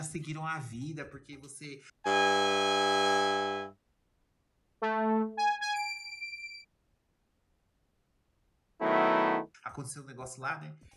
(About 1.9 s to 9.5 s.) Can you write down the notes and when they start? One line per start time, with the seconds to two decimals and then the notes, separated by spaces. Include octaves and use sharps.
2.05 G2 E5 G#5
4.82 A3
5.37 G#5
5.61 G#5
5.74 D7
8.81 D#3 F#3 A3 B3 E4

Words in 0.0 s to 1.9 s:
seguiram a vida. Porque você.